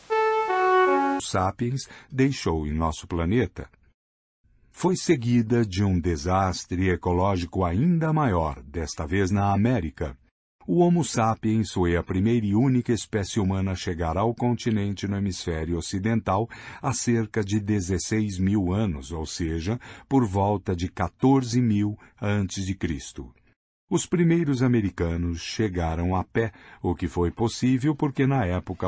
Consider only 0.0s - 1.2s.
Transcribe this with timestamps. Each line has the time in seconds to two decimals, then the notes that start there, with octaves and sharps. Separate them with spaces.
0.11 A4
0.49 F#4
0.87 C#4